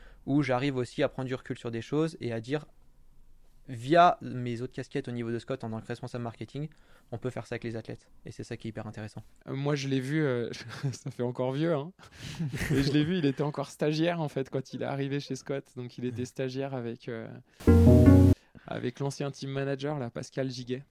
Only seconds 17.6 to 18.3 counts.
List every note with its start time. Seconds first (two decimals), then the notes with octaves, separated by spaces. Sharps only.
17.67 F2 A#3
17.86 B2
18.06 F#2 C#4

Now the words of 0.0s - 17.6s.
où j'arrive aussi à prendre du recul sur des choses et à dire, via mes autres casquettes au niveau de Scott en tant que responsable marketing, on peut faire ça avec les athlètes. Et c'est ça qui est hyper intéressant. Euh, Moi, je l'ai vu, euh, ça fait encore vieux, hein. Et je l'ai vu, il était encore stagiaire en fait quand il est arrivé chez Scott. Donc, il était stagiaire avec, euh,